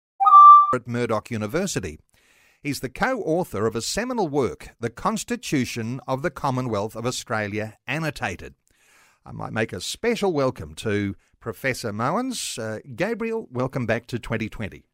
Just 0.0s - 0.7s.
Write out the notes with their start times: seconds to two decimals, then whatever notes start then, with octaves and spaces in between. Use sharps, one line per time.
0.20 G5
0.26 D#6
0.31 D6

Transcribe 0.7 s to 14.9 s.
at Murdoch University. He's the co author of a seminal work, The Constitution of the Commonwealth of Australia Annotated. I might make a special welcome to Professor Moens. Uh, Gabriel, welcome back to 2020.